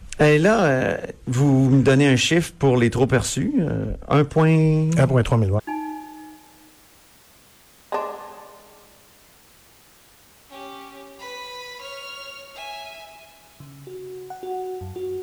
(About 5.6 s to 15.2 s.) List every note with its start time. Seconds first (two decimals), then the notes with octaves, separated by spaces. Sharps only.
5.67 D#4 G#5
7.92 G#3 D4
10.49 C#4 G4
11.19 B4 B5
11.81 C#5 F6
12.54 E5 G#5
13.60 C#3
13.87 F#4
14.30 F#5
14.43 F#4
14.81 F#2
14.96 F#4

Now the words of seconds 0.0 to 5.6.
Et là, euh, vous me donnez un chiffre pour les trop perçus, euh, 1,3 1,3 milliard.